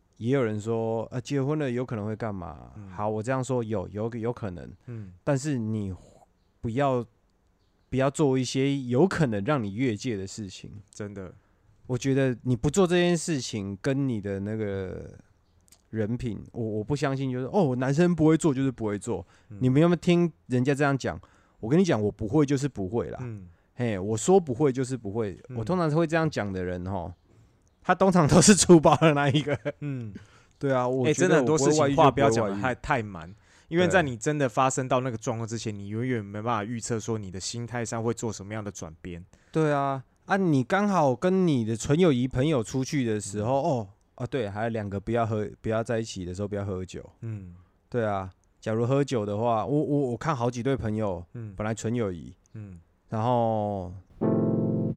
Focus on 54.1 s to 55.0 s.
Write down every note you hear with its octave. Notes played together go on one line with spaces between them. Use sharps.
A2 C3 D#3 F3 A3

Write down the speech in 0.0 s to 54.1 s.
也有人说，呃，结婚了有可能会干嘛？嗯好，我这样说有有有可能，嗯但是你不要不要做一些有可能让你越界的事情。真的，我觉得你不做这件事情，跟你的那个人品，我我不相信，就是哦，男生不会做就是不会做。嗯你们有没有听人家这样讲？我跟你讲，我不会就是不会啦。嗯嘿，我说不会就是不会。嗯我通常会这样讲的人，哈，他通常都是粗暴的那一个。嗯，对啊，我哎，觉得真的很多事情话不要讲的太太满。因为在你真的发生到那个状况之前，你永远没办法预测说你的心态上会做什么样的转变。对啊，啊，你刚好跟你的纯友谊朋友出去的时候，哦，啊，对，还有两个不要喝，不要在一起的时候不要喝酒。嗯对啊，假如喝酒的话，我我我看好几对朋友嗯本来纯友谊，嗯，然后